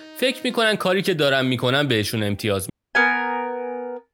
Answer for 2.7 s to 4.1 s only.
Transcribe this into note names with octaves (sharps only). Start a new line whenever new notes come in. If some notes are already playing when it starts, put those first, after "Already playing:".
B3 A#4 G#5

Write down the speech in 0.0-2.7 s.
فکر می‌کنن کاری که دارن می‌کنن بهشون امتیاز